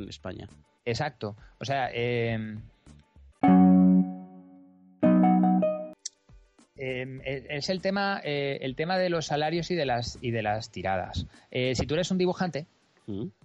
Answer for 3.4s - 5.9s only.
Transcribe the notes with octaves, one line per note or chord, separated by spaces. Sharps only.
F#3 C#4 F#5
F#3 B3 D#4 D#5
F#5
F#5
D#5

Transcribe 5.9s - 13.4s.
eh, es el tema, eh, el tema de los salarios y de las, y de las tiradas. Eh, si tú eres un dibujante, mm.